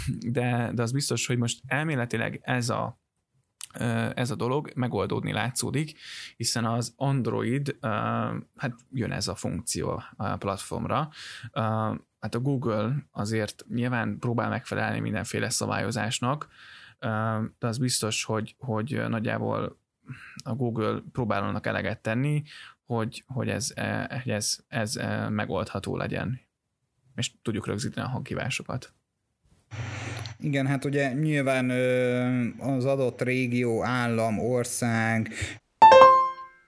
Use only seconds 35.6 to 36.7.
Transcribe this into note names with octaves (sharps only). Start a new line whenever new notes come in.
A5
C5
C6